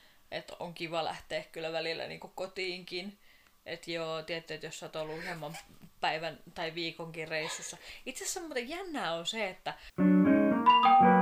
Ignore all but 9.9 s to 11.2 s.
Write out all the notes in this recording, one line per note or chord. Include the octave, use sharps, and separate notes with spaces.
F#3 D4
G#3 C#4 D#4
A#3
B5 F7
G5 D#6
F#3 A#3 B4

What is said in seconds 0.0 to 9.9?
että on kiva lähteä kyllä välillä niin kotiinkin. Että joo, tiedätte, että jos sä oot ollut useamman päivän tai viikonkin reissussa. Itse asiassa muuten jännää on se, että,